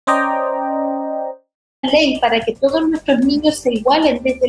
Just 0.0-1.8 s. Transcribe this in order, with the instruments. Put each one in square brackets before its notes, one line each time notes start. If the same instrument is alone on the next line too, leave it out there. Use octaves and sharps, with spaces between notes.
[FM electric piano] C#4 C5 D5 D#5 G5 A#5